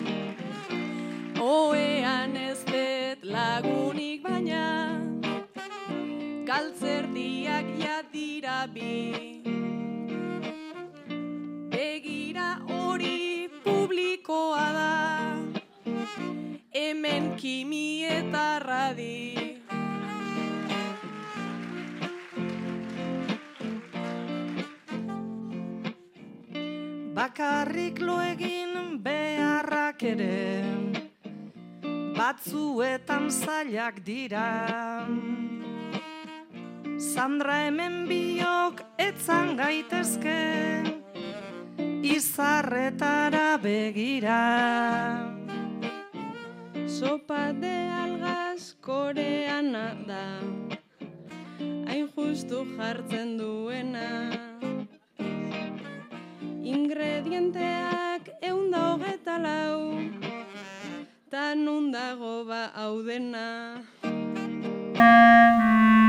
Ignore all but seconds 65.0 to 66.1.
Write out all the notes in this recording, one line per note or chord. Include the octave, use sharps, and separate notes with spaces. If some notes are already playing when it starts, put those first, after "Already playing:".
Already playing: A#3
A3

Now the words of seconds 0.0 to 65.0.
Oean ez dut lagunik baina Galtzerdiak jadira bi. Begira hori publikoa da Hemen kimi eta Bakarrik lo egin beharrak ere. Batzuetan zailak dira. Sandra hemen biok etzan gaitezke. Izarretara begira. Sopa de algaz koreana da. Hain justu jartzen duena Ingredienteak eunda hogeta lau. Ta nun dago ba hau dena